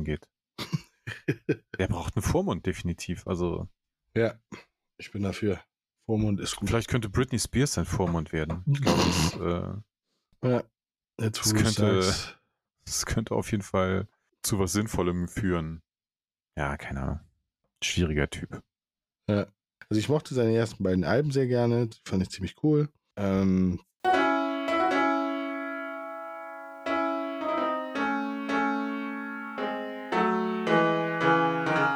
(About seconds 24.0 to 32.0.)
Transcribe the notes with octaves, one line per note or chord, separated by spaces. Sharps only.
F#4
C#4 E4
E4
F#4
C#4 E4
C#4 E4
D#4
E4
C4 D#4
A3 C#4
A3 C#4
G#3 C4
F#3 A3
E3 G#3
C#3 E3
D#3
C#3